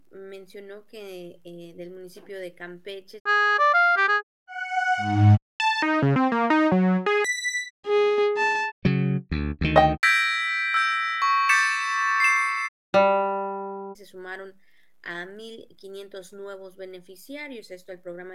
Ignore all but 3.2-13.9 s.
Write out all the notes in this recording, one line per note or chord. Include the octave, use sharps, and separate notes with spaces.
G#4
D5
F5
G4
G#4
F#5
G#2
A5
D#4
C#3
C4
A#3
D#4
F#3
G#4
B6
G#4
A5
C#3 F#3
D2
D2 D#3
D#5 G5
E6 G6 G#6 A#6 B6 D7
E6 G6
C#6
D6 G6 A6 B6 C#7 E7
C7 E7
G3